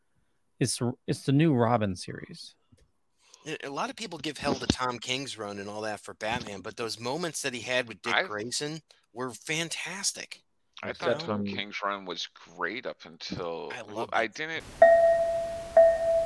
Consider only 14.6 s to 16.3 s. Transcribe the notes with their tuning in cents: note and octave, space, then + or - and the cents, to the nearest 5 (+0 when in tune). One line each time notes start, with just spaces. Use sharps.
E5 +25
E5 +10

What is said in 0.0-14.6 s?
it's it's the new Robin series. A lot of people give hell to Tom King's run and all that for Batman, but those moments that he had with Dick I- Grayson were fantastic. I Except thought Tom King's run was great up until I well, loved I didn't